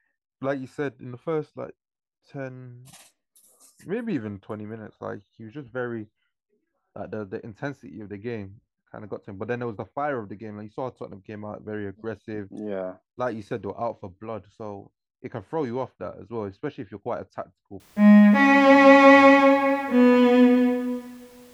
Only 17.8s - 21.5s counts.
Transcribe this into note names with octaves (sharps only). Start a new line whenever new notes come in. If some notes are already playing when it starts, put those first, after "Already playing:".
G#3
C#4
B3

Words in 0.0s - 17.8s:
like you said in the first like ten, maybe even twenty minutes. Like he was just very like the the intensity of the game kind of got to him. But then there was the fire of the game. Like you saw Tottenham came out very aggressive. Yeah, Like you said, they were out for blood. So it can throw you off that as well, especially if you're quite a tactical